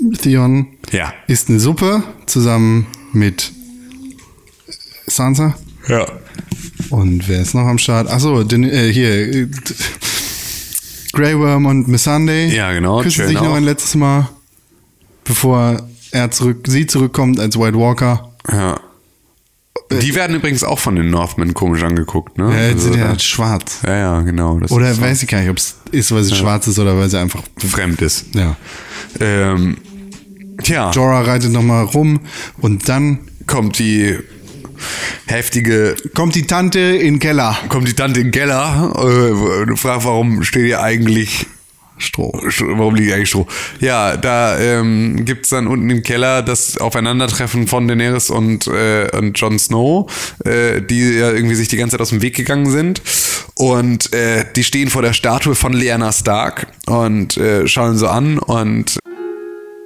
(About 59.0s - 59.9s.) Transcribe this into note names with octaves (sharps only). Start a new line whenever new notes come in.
F4
F#4
G#4